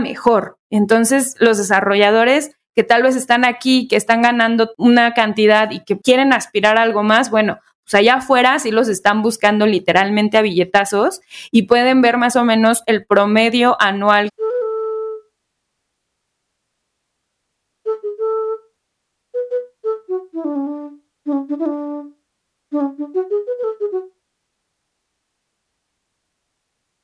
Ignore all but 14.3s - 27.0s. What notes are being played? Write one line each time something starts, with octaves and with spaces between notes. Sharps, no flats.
A4
B4
A4
A4
G#4
A4
B4
B4
A4
F#4
E4
D4
C#4
D4
D4
C#4
D4
E4
D4
D4
C#4
D4
F#4
G#4
B4
B4
A4
G#4
F#4